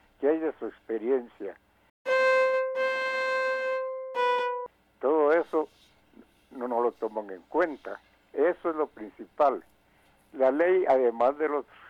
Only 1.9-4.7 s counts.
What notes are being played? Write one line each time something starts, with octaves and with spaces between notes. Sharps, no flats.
C5
C5
B4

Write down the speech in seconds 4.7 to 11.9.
Todo eso no, no lo toman en cuenta. Eso es lo principal. La ley, además de los